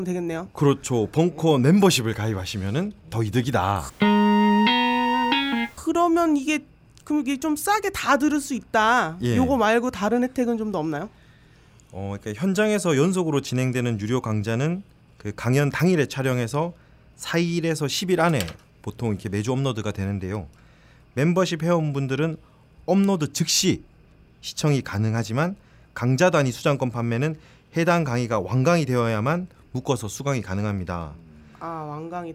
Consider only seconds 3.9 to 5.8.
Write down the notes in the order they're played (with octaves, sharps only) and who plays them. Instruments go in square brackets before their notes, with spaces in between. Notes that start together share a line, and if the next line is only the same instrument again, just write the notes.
[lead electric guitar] G#3 [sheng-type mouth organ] A#5
[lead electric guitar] B3
[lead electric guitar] C#4 [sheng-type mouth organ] G#5
[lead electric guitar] A#3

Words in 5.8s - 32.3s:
그러면 이게 그럼 이게 좀 싸게 다 들을 수 있다. 예. 요거 말고 다른 혜택은 좀더 없나요? 어, 그러니까 현장에서 연속으로 진행되는 유료 강좌는 그 강연 당일에 촬영해서 4일에서 10일 안에 보통 이렇게 매주 업로드가 되는데요. 멤버십 회원분들은 업로드 즉시 시청이 가능하지만 강좌 단위 수강권 판매는 해당 강의가 완강이 되어야만 묶어서 수강이 가능합니다. 아 완강이